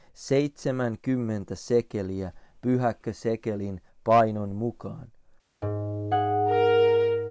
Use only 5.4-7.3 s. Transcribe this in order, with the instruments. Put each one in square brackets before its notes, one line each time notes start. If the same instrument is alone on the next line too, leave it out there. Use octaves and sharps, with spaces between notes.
[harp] G#2
G#4 F#5
[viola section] A#4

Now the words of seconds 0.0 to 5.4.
seitsemänkymmentä sekeliä pyhäkkösekelin painon mukaan.